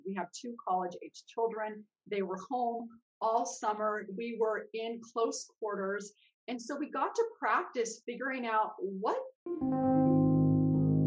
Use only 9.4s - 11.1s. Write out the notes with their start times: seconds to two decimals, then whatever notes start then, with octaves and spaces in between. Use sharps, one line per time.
9.46 F4
9.54 D#4
9.61 G#1 C4
9.72 C4
9.83 G#2 D#3 C4
9.95 D#4
10.06 G#1 F4
10.28 G#2 D#3
10.51 G#1
10.73 G#2 D#3